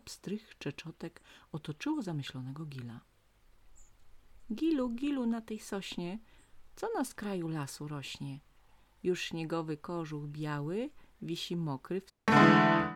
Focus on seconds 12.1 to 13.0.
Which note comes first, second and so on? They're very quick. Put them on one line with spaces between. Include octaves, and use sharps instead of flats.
A3 D3 G#3 E3